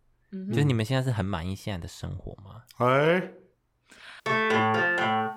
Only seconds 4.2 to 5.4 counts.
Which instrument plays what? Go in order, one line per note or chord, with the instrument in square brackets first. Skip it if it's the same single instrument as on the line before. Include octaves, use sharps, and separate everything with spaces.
[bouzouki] A3
A2
F3
A2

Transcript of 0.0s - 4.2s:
嗯就是你们现在是很满意现在的生活吗？哎，